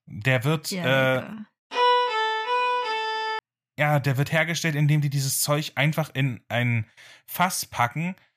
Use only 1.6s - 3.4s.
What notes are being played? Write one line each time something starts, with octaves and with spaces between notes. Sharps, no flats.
B4
A4
B4
A4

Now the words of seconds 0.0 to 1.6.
Der wird, ja, äh,